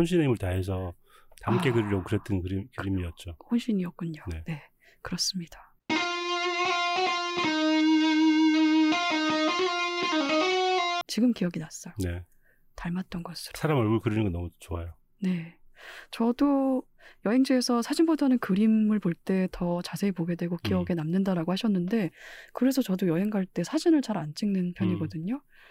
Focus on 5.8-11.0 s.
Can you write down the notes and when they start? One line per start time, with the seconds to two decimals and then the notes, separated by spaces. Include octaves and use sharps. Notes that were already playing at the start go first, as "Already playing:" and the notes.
5.90 D#4
5.96 F4
6.65 F#4
6.70 F4
6.96 F#4
7.07 F4
7.38 F4
7.44 D#4
8.92 F4
9.11 D#4
9.30 D#4
9.49 F4
9.59 F#4
9.66 F4
10.03 F4
10.12 D#4
10.20 C#4
10.29 D#4
10.41 F#4
10.78 F4